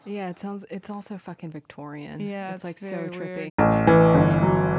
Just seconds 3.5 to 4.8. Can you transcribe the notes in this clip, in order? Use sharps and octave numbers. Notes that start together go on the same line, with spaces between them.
A1
E3
G1
F#3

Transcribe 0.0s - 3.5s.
yeah, it sounds it's also fucking Victorian. Yeah, it's, it's like so trippy.